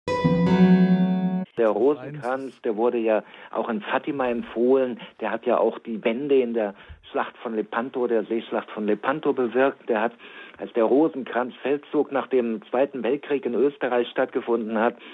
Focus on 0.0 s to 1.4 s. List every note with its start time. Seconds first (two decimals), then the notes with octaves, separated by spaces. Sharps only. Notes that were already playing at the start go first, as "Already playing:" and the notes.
0.08 B4
0.24 F3 C4
0.47 F#3 A3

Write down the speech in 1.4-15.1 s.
Der Rosenkranz, der wurde ja auch in Fatima empfohlen. Der hat ja auch die Wende in der Schlacht von Lepanto, der Seeschlacht von Lepanto bewirkt. Der hat, als der Rosenkranzfeldzug nach dem Zweiten Weltkrieg in Österreich stattgefunden hat,